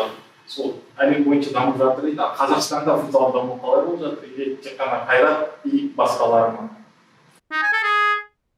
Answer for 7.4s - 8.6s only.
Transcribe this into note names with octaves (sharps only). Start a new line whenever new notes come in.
D#4
G#5
A4
G#4